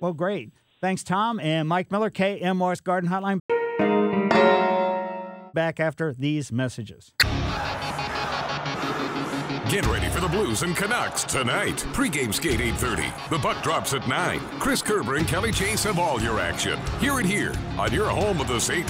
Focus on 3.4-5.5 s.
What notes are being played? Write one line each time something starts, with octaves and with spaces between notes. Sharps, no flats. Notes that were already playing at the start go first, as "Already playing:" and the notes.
A#4
G#3 D#4 F5
G3
F#3 G#3 A3 F4 E5 A#5